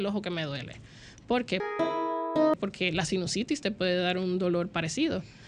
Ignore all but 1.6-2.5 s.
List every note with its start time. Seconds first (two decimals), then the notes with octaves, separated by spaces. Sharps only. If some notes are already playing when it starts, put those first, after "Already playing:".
Already playing: G#4 A#4
1.79 E4
2.36 D#4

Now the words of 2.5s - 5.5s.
Porque la sinusitis te puede dar un dolor parecido.